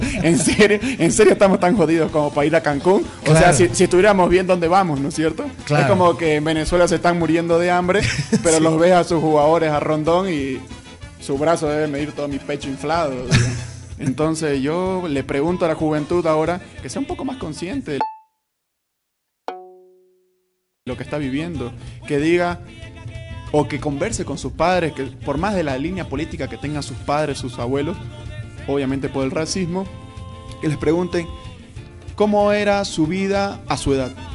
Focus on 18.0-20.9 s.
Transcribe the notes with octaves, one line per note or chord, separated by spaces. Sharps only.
A5
F#3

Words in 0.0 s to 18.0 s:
¿en serio? ¿En serio estamos tan jodidos como para ir a Cancún? O sea, si, si estuviéramos bien dónde vamos, ¿no es cierto? Claro. Es como que en Venezuela se están muriendo de hambre, pero los ves a sus jugadores a rondón y su brazo debe medir todo mi pecho inflado. Entonces yo le pregunto a la juventud ahora que sea un poco más consciente de